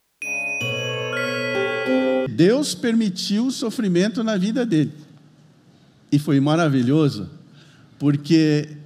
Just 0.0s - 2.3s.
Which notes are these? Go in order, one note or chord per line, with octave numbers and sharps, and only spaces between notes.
C#3 G#3 D4 D#7
B2 A4 C5 C#5 F#7
F6 B6
G4
G2 C#3 C4 D4 G4